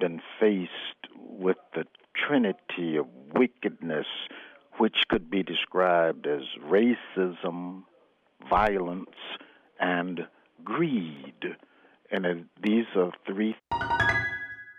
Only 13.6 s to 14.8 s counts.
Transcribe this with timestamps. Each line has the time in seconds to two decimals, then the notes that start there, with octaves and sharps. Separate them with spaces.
13.71 A#5
13.81 F#6
13.90 A#5
14.00 G#6
14.09 B6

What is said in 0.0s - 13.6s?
been faced with the trinity of wickedness, which could be described as racism, violence, and greed. And these are three